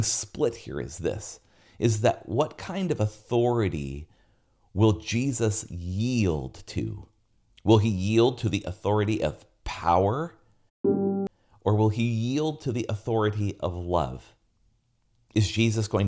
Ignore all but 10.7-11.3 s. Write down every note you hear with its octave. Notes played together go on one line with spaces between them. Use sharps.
G3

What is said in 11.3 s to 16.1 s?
or will he yield to the authority of love? Is Jesus going